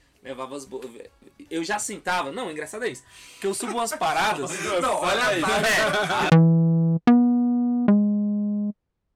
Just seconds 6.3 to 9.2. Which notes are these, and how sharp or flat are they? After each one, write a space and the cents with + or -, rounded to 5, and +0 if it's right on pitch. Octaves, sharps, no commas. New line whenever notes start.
E3 +0
B3 -30
G#3 -5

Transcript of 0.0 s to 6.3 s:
Levava as bolsas. Eu já sentava. Não, engraçado é isso. Que eu subo umas paradas. Não, olha aí. É.